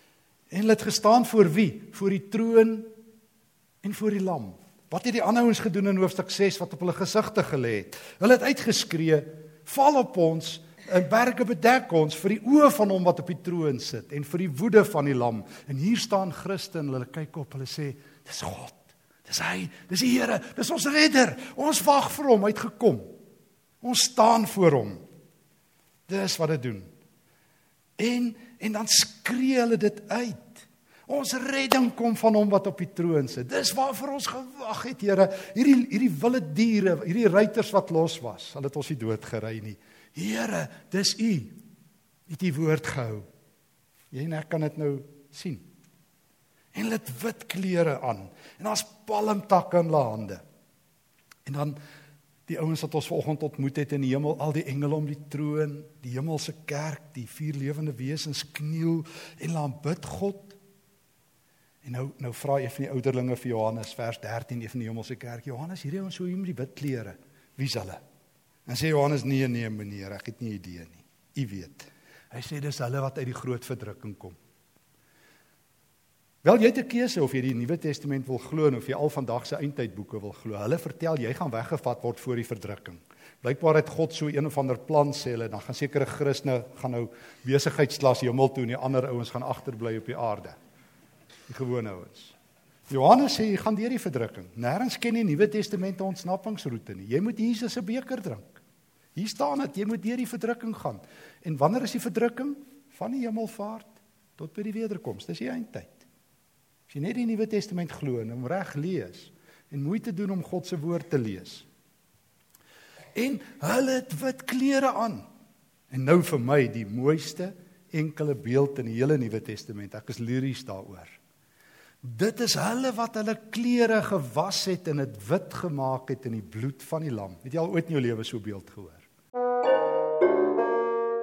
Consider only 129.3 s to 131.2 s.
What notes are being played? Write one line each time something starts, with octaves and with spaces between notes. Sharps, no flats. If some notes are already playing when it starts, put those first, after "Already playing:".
B3
D#3 C5 D#5 G#5
D2 F#4 G4 C#5
A#3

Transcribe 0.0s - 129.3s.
En hulle het gestaan voor wie? Voor die troon en voor die lam. Wat het die ander ouens gedoen in hoofstuk 6 wat op hulle gesigte gelê het? Hulle het uitgeskree: "Val op ons, en berge bedek ons vir die oë van hom wat op die troon sit en vir die woede van die lam." En hier staan Christen, hulle kyk op, hulle sê: "Dis God. Dis hy. Dis die Here. Dis ons redder. Ons wag vir hom uitgekom. Ons staan voor hom." Dis wat dit doen. En en dan skree hulle dit uit. Ons redding kom van hom wat op die troon sit. Dis waarvoor ons gewag het, Here. Hierdie hierdie wilde diere, hierdie ruiters wat los was, hulle het ons nie dood gery nie. Here, dis U. Het U woord gehou. Jy en ek kan dit nou sien. En hulle het wit klere aan en daar's palmtakke in hulle hande. En dan die ouens wat ons vanoggend ontmoet het in die hemel, al die engele om die troon, die hemelse kerk, die vier lewende wesens kniel en hulle aanbid God En nou nou vra een van die ouderlinge vir Johannes vers 13 een van die hemelse kerk. Johannes, hierdie ons so hier met die wit klere. Wie's hulle? En sê Johannes nee nee meneer, ek het nie idee nie. U weet. Hy sê dis hulle wat uit die groot verdrukking kom. Wel jy het 'n keuse of jy die Nuwe Testament wil glo of jy al vandag se eindtydboeke wil glo. Hulle vertel jy gaan weggevat word voor die verdrukking. Blykbaar het God so een of ander plan sê hulle, dan gaan sekere Christene gaan nou besigheidsklas hemel toe en die ander ouens gaan agterbly op die aarde die gewone ouens. Johannes sê jy gaan deur die verdrukking. Nêrens ken die Nuwe Testament 'n ontsnappingsroete nie. Jy moet Jesus se beker drink. Hier staan dit jy moet deur die verdrukking gaan. En wanneer is die verdrukking? Van die hemelvaart tot by die wederkoms. Dis die eindtyd. As jy net die Nuwe Testament glo en hom reg lees en moeite doen om God se woord te lees. En hulle het wit klere aan. En nou vir my die mooiste enkele beeld in die hele Nuwe Testament. Ek is liries daaroor. Dit is hulle wat hulle klere gewas het en dit wit gemaak het in die bloed van die lam. Het jy al ooit in jou lewe so beeld gehoor?